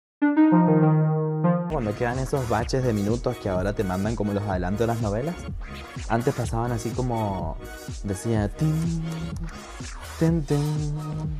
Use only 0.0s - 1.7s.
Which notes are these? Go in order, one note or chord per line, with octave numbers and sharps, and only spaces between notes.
D4
D#4
F3
D#3
D#3
F3